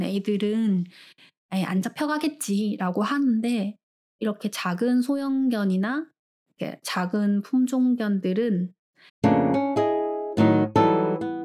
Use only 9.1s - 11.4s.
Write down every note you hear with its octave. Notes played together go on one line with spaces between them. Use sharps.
F2 C#3 A3 A#3 D4
C#4
E4 G#4 D#5
A2 D#3 F#3 D#4
E3 F#3 G3 D#4 A4
B3